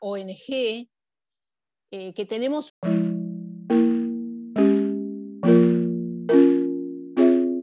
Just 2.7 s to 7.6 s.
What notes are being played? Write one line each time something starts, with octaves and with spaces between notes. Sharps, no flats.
F3 G#3 E4
A#3 E4 A#4
G#3 C#4 G4
F3 A#3 F4 A#4
C#4 F4 A#4
C4 F4 G#4 C#5 E5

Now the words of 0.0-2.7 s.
ONG, eh, que tenemos